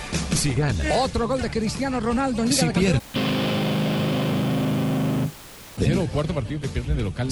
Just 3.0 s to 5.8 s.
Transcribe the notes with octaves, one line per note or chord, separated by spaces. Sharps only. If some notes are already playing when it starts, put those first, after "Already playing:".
C3 D#3 F#3 G#3 C4